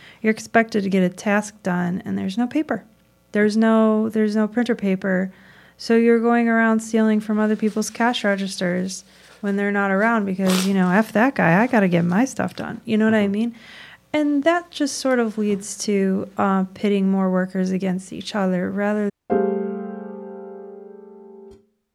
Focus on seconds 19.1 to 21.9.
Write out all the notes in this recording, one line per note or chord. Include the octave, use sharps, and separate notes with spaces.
G3 A3 G4 G#4 C5 F5